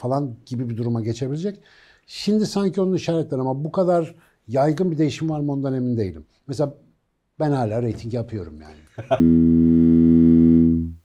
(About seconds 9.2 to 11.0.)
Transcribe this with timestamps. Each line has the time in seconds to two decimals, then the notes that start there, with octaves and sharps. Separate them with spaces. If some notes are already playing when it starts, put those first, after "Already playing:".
Already playing: E2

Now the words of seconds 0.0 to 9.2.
falan gibi bir duruma geçebilecek. Şimdi sanki onun işaretleri ama bu kadar yaygın bir değişim var mı ondan emin değilim. Mesela ben hala reyting yapıyorum yani.